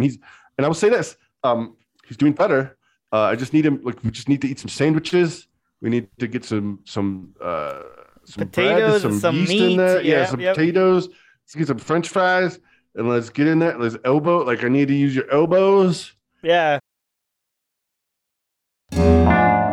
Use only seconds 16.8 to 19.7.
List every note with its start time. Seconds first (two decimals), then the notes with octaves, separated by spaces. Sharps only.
18.92 E2 F3 G3 C#4
19.26 G#2 A3 D4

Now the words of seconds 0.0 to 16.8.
And he's and I will say this, um, he's doing better. Uh, I just need him. Like we just need to eat some sandwiches. We need to get some some uh, some Potatoes bread, and some, some yeast meat. in there. Yeah, Yep, some yep. potatoes. Let's get some French fries and let's get in there. Let's elbow. Like I need to use your elbows. yeah.